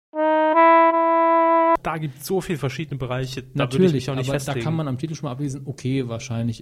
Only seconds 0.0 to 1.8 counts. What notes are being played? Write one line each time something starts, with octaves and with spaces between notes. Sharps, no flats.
D#4
E4
E4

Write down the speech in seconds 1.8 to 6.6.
da gibt es so viele verschiedene Bereiche. Da Natürlich, aber festlegen. da kann man am Titel schon mal ablesen, okay, wahrscheinlich